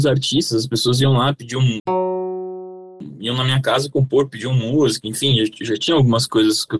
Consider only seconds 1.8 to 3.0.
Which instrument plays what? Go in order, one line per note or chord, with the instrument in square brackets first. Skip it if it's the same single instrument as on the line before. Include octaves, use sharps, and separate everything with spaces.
[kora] F#3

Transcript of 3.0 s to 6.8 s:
iam na minha casa compor, pediam música, enfim, já, já tinha algumas coisas que eu